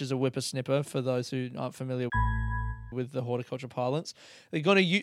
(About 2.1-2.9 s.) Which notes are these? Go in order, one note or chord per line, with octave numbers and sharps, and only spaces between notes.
A1 A2 B5 G#6